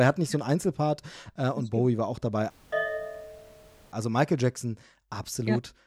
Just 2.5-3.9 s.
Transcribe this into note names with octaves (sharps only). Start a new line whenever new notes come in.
A4 C#5 D#5 E5 F#5